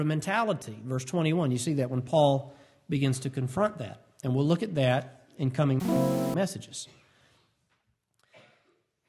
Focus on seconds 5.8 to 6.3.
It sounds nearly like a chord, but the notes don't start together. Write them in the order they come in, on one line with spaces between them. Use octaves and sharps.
F#3 A#3 E4 C4 C#3